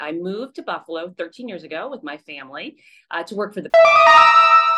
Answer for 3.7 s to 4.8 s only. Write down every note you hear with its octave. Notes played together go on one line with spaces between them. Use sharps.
E5
D6
D#6
A#5
E6